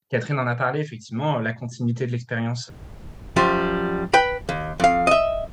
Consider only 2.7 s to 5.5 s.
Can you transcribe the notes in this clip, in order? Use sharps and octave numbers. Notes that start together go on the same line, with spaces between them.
F#2 F3 G3
B4 G5 B5
D#2
F2 F5
D#5 E5